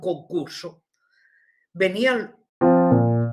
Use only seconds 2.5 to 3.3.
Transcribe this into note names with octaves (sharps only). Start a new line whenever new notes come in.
F3 C4 F4
A#2